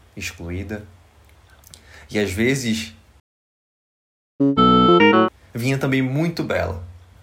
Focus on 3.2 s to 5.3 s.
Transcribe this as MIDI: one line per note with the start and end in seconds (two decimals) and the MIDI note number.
4.40 4.51 49
4.57 4.88 35
4.57 4.97 69
4.88 4.97 53
5.00 5.10 44
5.00 5.11 70
5.12 5.23 45
5.12 5.26 54